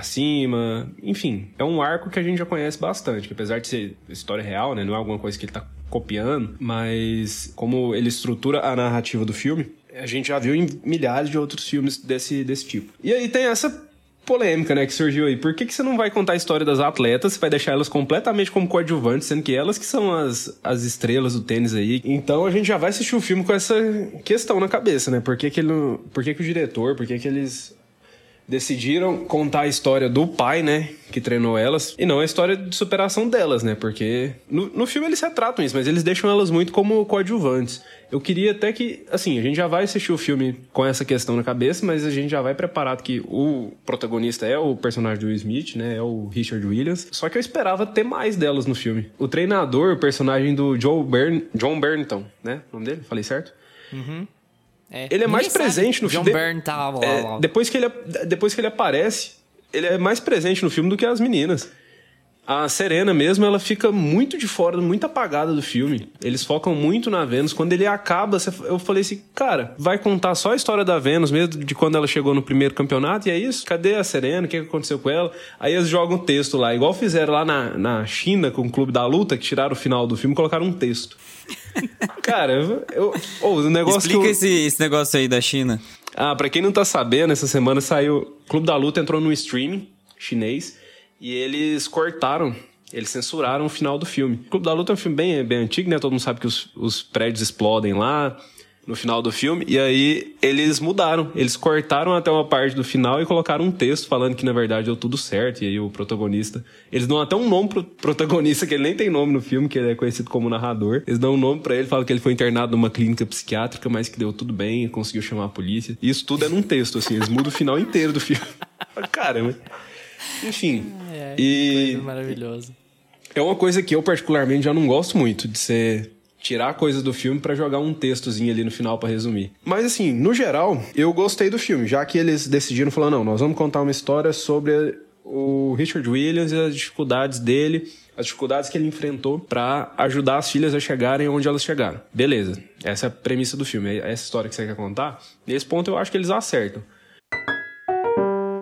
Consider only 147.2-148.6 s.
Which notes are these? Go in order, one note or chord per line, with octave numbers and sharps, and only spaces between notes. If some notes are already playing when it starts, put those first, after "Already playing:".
B6
G#6
F#4
A#4
G3